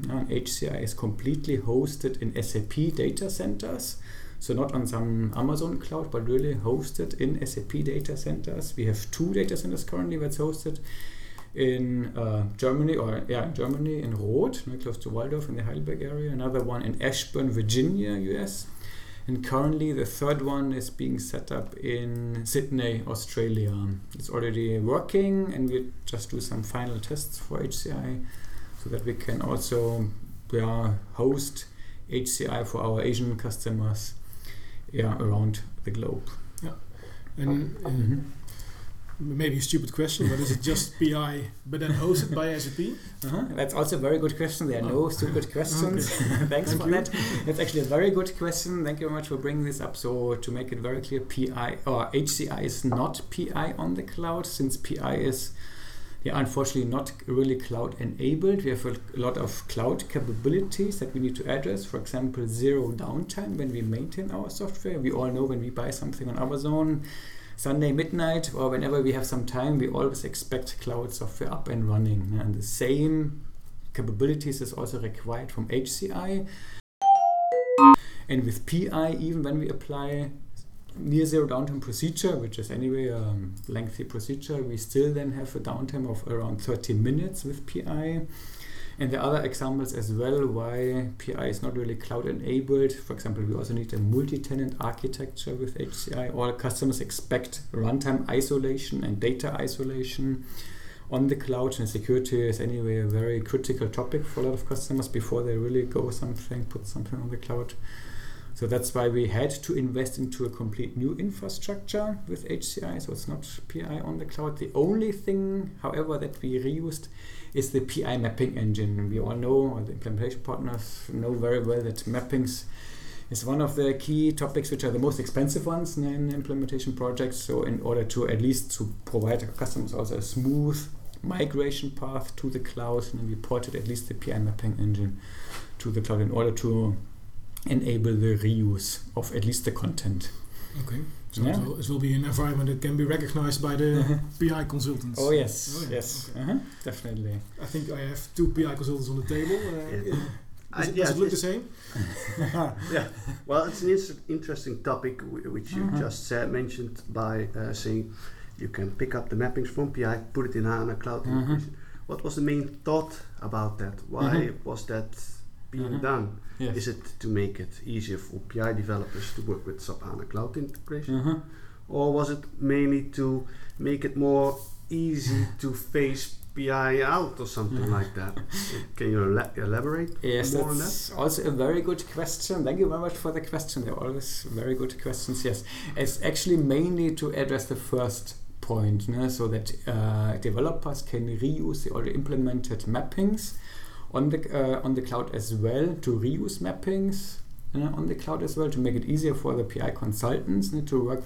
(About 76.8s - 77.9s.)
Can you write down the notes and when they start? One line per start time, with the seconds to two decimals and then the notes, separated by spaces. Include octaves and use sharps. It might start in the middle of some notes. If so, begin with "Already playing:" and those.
77.02 G5
77.15 F5
77.52 B4
77.78 C#4 A#5 C6 D#6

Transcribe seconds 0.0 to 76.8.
Uh, HCI is completely hosted in SAP data centers. So not on some Amazon cloud, but really hosted in SAP data centers. We have two data centers currently that's hosted in uh, Germany, or yeah, in Germany, in Rot, close to Walldorf in the Heidelberg area. Another one in Ashburn, Virginia, US. And currently, the third one is being set up in Sydney, Australia. It's already working, and we just do some final tests for HCI so that we can also yeah, host HCI for our Asian customers yeah, around the globe. Yeah. And, mm-hmm maybe a stupid question, but is it just PI but then hosted by SAP? Uh-huh. That's also a very good question. There are oh. no stupid questions. Thanks Thank for you. that. That's actually a very good question. Thank you very much for bringing this up. So to make it very clear, PI or HCI is not PI on the cloud since PI is yeah, unfortunately not really cloud enabled. We have a lot of cloud capabilities that we need to address. For example, zero downtime when we maintain our software. We all know when we buy something on Amazon, Sunday midnight or whenever we have some time, we always expect cloud software up and running. And the same capabilities is also required from HCI.